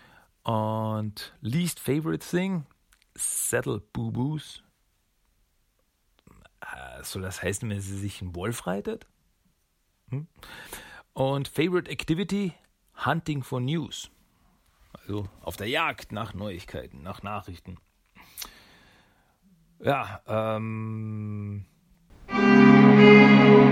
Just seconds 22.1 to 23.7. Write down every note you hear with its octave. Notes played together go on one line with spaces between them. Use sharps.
C#3 G#3 B3 G4
G#4